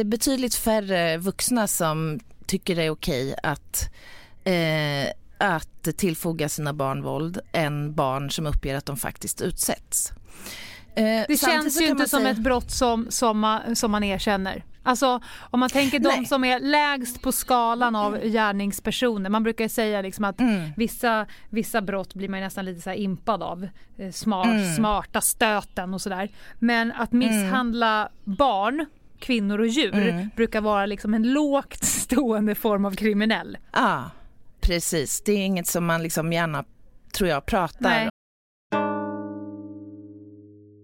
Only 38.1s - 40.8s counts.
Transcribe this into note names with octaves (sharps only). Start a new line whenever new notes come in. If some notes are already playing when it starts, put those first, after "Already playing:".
G#2 D4